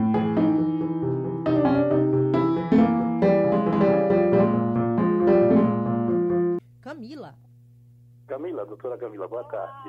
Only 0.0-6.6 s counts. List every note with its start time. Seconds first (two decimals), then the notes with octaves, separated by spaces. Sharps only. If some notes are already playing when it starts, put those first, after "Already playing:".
Already playing: A2
0.14 E3 G#4
0.37 E3 D#4
0.58 E3
0.81 E3
1.02 C3
1.24 E3
1.46 C3 D#4
1.56 D4
1.65 C3 C#4
1.75 D4
1.90 C3 D#4
2.13 C3
2.34 E3 E4
2.56 E3
2.72 A3
2.78 E3 A#3
3.00 E3
3.22 E3 G3
3.44 C#3
3.52 G#3
3.66 E3
3.73 G#3
3.81 G3
3.87 C#3
4.10 F3 G3
4.32 A#2 G3
4.39 G#3
4.53 A#2
4.75 A#2
4.98 F3 G#3
5.20 F3
5.27 G3
5.41 A#2
5.50 A3
5.56 G#3
5.64 A#2
5.86 A#2
6.08 F3
6.30 F3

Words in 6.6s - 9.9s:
Camila. Camila, doutora Camila, boa Olá, tarde.